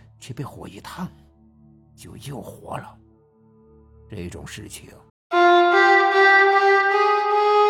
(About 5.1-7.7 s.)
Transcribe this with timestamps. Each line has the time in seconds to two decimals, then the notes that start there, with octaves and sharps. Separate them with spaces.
5.33 F4
5.72 G4
6.12 G4
6.52 G4
6.92 G#4
7.32 G#4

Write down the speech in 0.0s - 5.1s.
却被火一烫，就又活了。这种事情